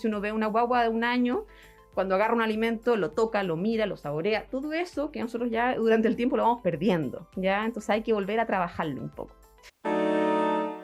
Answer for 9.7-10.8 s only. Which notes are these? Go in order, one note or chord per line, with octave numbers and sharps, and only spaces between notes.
F#3 A3 D4 D#4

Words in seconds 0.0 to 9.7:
Si uno ve una guagua de un año, cuando agarra un alimento, lo toca, lo mira, lo saborea, todo eso que nosotros ya durante el tiempo lo vamos perdiendo, ¿ya? Entonces hay que volver a trabajarlo un poco.